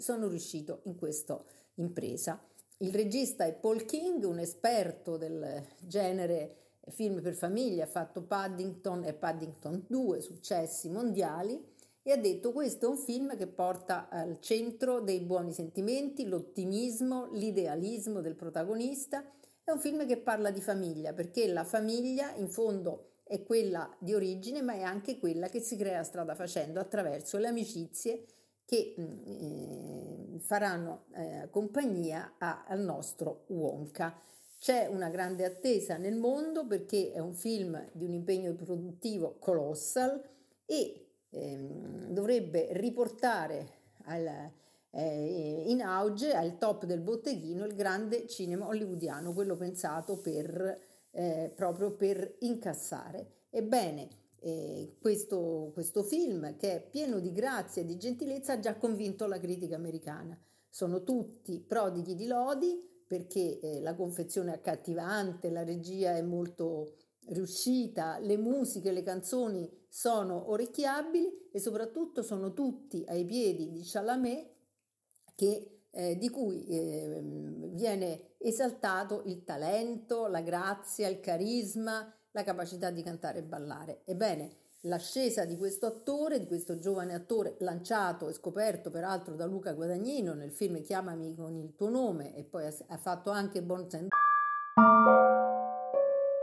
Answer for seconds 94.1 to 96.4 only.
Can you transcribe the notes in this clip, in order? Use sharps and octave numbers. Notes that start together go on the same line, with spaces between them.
D6 G#6
A3 A#5 D6 F6
C5 D5 F#5 C6
C#5 D5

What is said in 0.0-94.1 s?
sono riuscito in questa impresa. Il regista è Paul King, un esperto del genere film per famiglia, ha fatto Paddington e Paddington 2, successi mondiali, e ha detto questo è un film che porta al centro dei buoni sentimenti, l'ottimismo, l'idealismo del protagonista. È un film che parla di famiglia, perché la famiglia in fondo è quella di origine, ma è anche quella che si crea strada facendo attraverso le amicizie che mm, eh, faranno eh, compagnia a, al nostro Wonka. C'è una grande attesa nel mondo perché è un film di un impegno produttivo colossal e ehm, dovrebbe riportare al, eh, in auge al top del botteghino il grande cinema hollywoodiano, quello pensato per, eh, proprio per incassare. Ebbene, eh, questo, questo film, che è pieno di grazia e di gentilezza, ha già convinto la critica americana. Sono tutti prodighi di lodi perché eh, la confezione è accattivante, la regia è molto riuscita, le musiche, le canzoni sono orecchiabili e soprattutto sono tutti ai piedi di Chalamet che, eh, di cui eh, viene esaltato il talento, la grazia, il carisma la capacità di cantare e ballare. Ebbene, l'ascesa di questo attore, di questo giovane attore lanciato e scoperto peraltro da Luca Guadagnino nel film Chiamami con il tuo nome e poi ha fatto anche Bones and